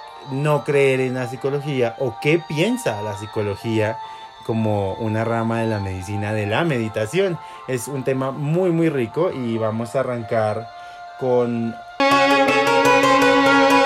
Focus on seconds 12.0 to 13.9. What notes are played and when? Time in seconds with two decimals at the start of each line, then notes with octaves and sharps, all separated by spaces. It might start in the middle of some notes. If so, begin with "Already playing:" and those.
Already playing: C#4
12.11 F#4
12.31 G#4
12.48 C#4 A4
12.67 A#4
12.85 B4
13.03 C5
13.22 B4
13.46 A#4
13.70 B4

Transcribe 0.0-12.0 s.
no creer en la psicología o qué piensa la psicología como una rama de la medicina de la meditación. Es un tema muy muy rico y vamos a arrancar con